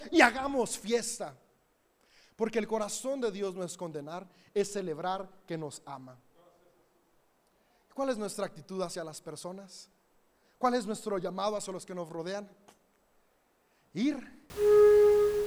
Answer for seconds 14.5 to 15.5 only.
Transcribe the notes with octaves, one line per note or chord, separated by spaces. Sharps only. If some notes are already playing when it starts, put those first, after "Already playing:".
G#4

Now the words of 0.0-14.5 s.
y hagamos fiesta. Porque el corazón de Dios no es condenar, es celebrar que nos ama. ¿Cuál es nuestra actitud hacia las personas? ¿Cuál es nuestro llamado hacia los que nos rodean? Ir,